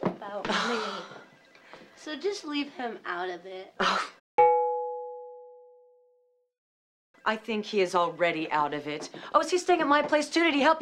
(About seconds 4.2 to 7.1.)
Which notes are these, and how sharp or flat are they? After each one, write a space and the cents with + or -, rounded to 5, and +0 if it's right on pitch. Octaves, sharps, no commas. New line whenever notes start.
B4 +0 G#5 +20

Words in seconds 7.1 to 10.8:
I think he is already out of it. Oh, is he staying at my place too? Did he help